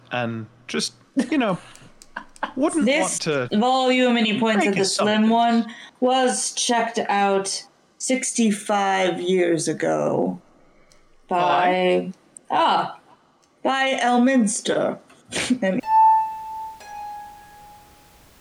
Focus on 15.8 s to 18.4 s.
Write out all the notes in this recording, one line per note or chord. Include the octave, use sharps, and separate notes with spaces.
A5
G#5